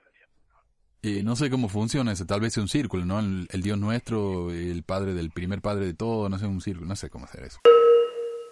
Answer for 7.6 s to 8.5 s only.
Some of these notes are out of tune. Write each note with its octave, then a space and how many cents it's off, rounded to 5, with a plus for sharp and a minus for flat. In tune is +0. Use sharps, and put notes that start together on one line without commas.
A#4 +10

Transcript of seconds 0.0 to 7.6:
Y no sé cómo funciona eso, tal vez sea un círculo, ¿no? El, el Dios nuestro, el padre del primer padre de todo, no sé, un círculo, no sé cómo hacer eso.